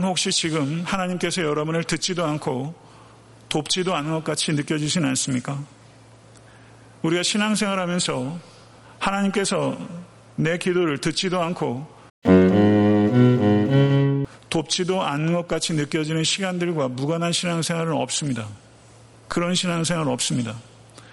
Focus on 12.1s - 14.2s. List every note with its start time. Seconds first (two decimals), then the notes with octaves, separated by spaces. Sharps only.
12.25 F#2
12.53 G#2
13.12 B2
13.40 G#2
13.70 C#3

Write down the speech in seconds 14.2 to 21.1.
돕지도 않는 것 같이 느껴지는 시간들과 무관한 신앙생활은 없습니다. 그런 신앙생활은 없습니다.